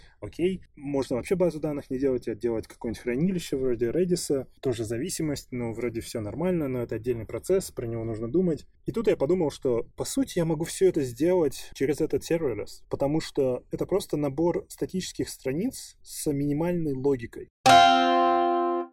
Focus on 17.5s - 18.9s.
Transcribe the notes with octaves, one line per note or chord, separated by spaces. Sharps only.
C4 F4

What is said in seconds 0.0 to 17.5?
окей. Можно вообще базу данных не делать, а делать какое-нибудь хранилище вроде Redis, тоже зависимость, но вроде все нормально, но это отдельный процесс, про него нужно думать. И тут я подумал, что по сути я могу все это сделать через этот serverless, потому что это просто набор статических страниц с минимальной логикой.